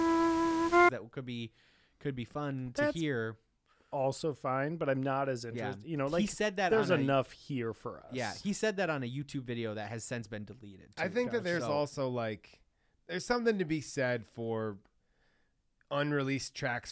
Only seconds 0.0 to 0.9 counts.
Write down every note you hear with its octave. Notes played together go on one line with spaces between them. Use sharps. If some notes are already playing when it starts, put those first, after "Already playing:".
Already playing: E4
F4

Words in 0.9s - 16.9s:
that could be could be fun to hear. Also fine, but I'm not as Yeah. interested. You know, like He said that there's on a- enough here for us. Yeah, he said that on a YouTube video that has since been deleted. I too. think that there's So- also like there's something to be said for unreleased tracks